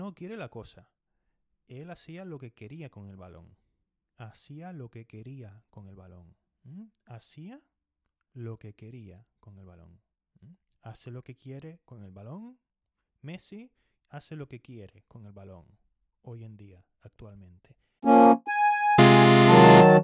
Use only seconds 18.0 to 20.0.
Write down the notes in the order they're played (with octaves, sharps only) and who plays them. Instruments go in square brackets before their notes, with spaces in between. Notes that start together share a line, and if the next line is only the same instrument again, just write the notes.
[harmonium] F3 A#3 C#4
G#5
[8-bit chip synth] C3 G#3 F4
[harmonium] D#3 F#3 A5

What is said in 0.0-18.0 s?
no quiere la cosa. Él hacía lo que quería con el balón. Hacía lo que quería con el balón. ¿Mm? Hacía lo que quería con el balón. ¿Mm? Hace lo que quiere con el balón. Messi hace lo que quiere con el balón. Hoy en día, actualmente.